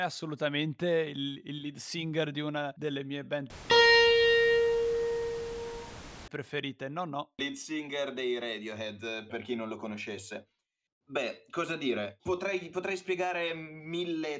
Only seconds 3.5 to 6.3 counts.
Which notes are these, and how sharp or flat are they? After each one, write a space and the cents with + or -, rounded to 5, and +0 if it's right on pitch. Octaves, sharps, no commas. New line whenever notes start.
A#4 -5